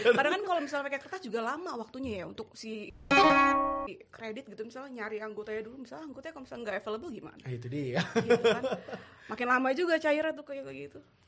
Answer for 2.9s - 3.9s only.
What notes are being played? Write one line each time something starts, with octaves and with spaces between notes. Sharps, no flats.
C#4
G4
D#4
C#4